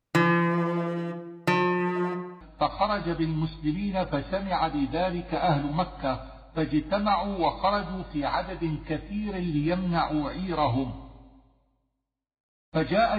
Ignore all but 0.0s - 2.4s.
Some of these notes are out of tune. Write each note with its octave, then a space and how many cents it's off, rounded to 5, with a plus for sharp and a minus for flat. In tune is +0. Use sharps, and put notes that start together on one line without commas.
F3 -40
F3 +40